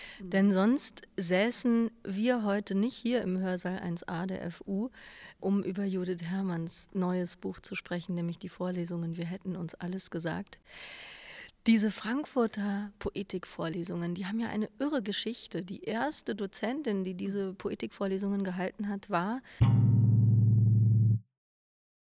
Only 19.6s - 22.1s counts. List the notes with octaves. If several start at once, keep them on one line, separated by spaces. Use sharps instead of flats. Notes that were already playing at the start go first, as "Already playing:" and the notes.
A2 C3 F#3 G3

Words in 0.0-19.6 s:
Mhm. Denn sonst säßen wir heute nicht hier im Hörsaal 1a der FU, um über Judith Herrmanns neues Buch zu sprechen, nämlich die Vorlesungen. Wir hätten uns alles gesagt. Diese Frankfurter Poetikvorlesungen, die haben ja eine irre Geschichte. Die erste Dozentin, die diese Poetikvorlesungen gehalten hat, war,